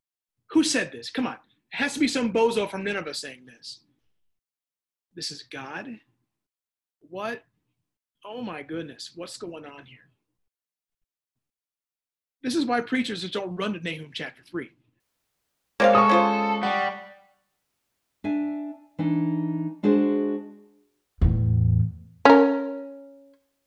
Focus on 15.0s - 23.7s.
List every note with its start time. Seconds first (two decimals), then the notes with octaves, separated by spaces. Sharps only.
15.80 G#3 A#3 C4 C#5 D5 F5
15.95 G#3 A4 C#6 D#6
16.09 C#4 F4 C5
16.63 G3 F#5
18.24 D4 E5 G#5
18.99 E3 D4 D#4
19.83 G#3 D4 F#4 G#4 C5
21.21 E2 A2
22.25 C#4 A#4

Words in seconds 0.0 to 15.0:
Who said this? Come on. It has to be some bozo from Nineveh saying this. This is God? What? Oh my goodness. What's going on here? This is why preachers don't run to Nahum chapter 3.